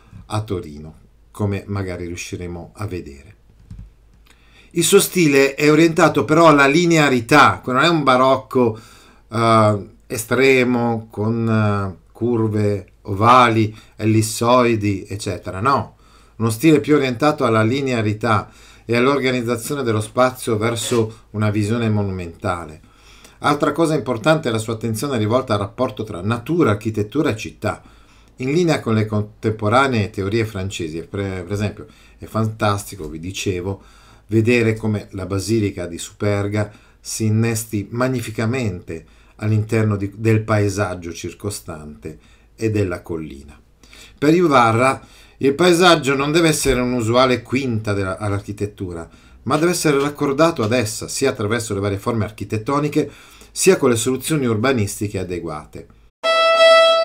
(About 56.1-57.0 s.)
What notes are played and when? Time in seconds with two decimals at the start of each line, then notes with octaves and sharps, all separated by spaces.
56.23 E5
56.56 E5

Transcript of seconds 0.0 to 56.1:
a Torino come magari riusciremo a vedere. Il suo stile è orientato però alla linearità, non è un barocco uh, estremo con uh, curve ovali, ellissoidi, eccetera. No, uno stile più orientato alla linearità e all'organizzazione dello spazio verso una visione monumentale. Altra cosa importante è la sua attenzione rivolta al rapporto tra natura, architettura e città, in linea con le contemporanee teorie francesi. Per, esempio, è fantastico, vi dicevo, vedere come la basilica di Superga si innesti magnificamente all'interno di, del paesaggio circostante e della collina. Per Ivarra il paesaggio non deve essere un'usuale quinta della, all'architettura, ma deve essere raccordato ad essa sia attraverso le varie forme architettoniche sia con le soluzioni urbanistiche adeguate.